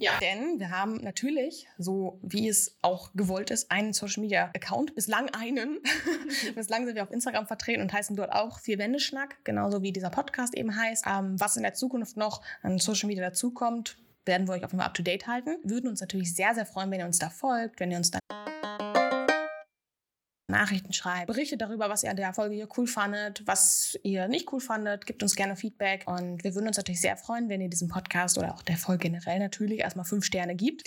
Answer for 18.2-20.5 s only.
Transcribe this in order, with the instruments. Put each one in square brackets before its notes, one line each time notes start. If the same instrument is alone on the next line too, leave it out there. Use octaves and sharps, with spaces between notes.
[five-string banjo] G#3
D#4
G#3
G#3
C4 D5 F5
C4
D#4 D#5 G5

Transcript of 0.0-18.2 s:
Ja. Denn wir haben natürlich, so wie es auch gewollt ist, einen Social Media Account. Bislang einen. Bislang sind wir auf Instagram vertreten und heißen dort auch Vier Wände Schnack, genauso wie dieser Podcast eben heißt. Ähm, was in der Zukunft noch an Social Media dazukommt, werden wir euch auf jeden Fall up to date halten. Würden uns natürlich sehr, sehr freuen, wenn ihr uns da folgt, wenn ihr uns da